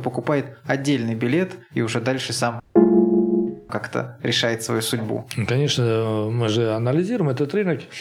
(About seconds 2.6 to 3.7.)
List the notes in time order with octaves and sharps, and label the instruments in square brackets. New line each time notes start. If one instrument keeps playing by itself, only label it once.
[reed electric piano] G3 A3 E4 F4 G#4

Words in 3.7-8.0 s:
как-то решает свою судьбу. Конечно, мы же анализируем этот рынок.